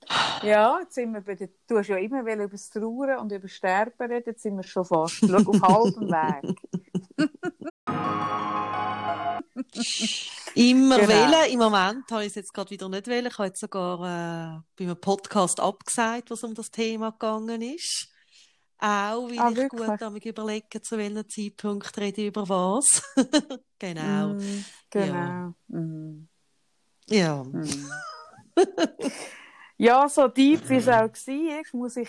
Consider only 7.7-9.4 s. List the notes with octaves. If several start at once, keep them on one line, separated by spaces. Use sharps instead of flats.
A#1 G#2 D#3 D#6
C#6
C#6
C6
G#5
F#5
F#5
F5